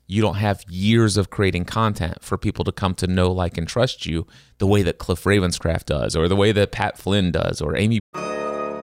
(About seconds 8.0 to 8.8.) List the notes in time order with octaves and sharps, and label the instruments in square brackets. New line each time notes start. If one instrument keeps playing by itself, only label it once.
[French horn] D2 [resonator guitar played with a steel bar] F#3 D#5 [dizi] D#6